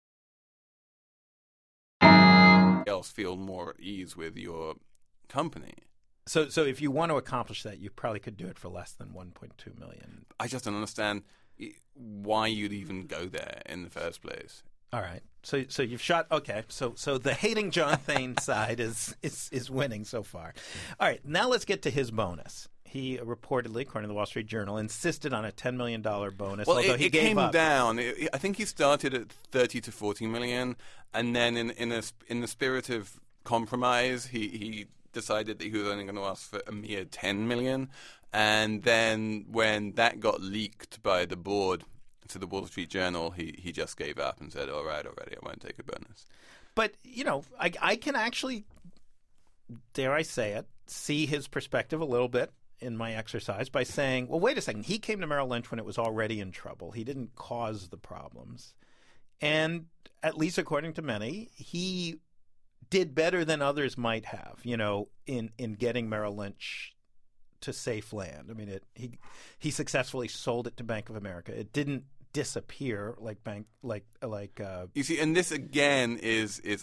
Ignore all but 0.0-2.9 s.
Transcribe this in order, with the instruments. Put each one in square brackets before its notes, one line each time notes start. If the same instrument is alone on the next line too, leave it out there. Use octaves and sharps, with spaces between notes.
[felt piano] G#1 E5 A#5 [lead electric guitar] F#2 [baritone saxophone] G#4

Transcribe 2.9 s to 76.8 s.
else feel more at ease with your company. So, so if you want to accomplish that, you probably could do it for less than 1.2 million. I just don't understand why you'd even go there in the first place. All right. So so you've shot okay. So so the hating John Thain side is is is winning so far. All right. Now let's get to his bonus. He reportedly, according to the Wall Street Journal, insisted on a ten million dollar bonus. Well, although it, he it gave came up. down. It, I think he started at thirty to forty million, and then in in a, in the spirit of compromise, he he decided that he was only going to ask for a mere ten million, and then when that got leaked by the board to the Wall Street Journal, he he just gave up and said, "All right, already, I won't take a bonus." But you know, I I can actually, dare I say it, see his perspective a little bit in my exercise by saying, well, wait a second. He came to Merrill Lynch when it was already in trouble. He didn't cause the problems. And at least according to many, he did better than others might have, you know, in, in getting Merrill Lynch to safe land. I mean, it, he he successfully sold it to Bank of America. It didn't disappear like bank like like uh, You see, and this again is is